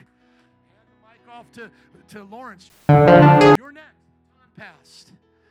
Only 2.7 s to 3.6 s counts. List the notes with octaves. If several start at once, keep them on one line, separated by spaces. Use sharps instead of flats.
D3
F3
D4
G#4